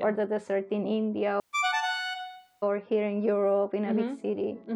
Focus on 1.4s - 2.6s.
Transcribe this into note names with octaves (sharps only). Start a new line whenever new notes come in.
D6
F#5
A5
F#5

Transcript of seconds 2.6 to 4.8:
or here in Europe in a big Mhm, city. mhm.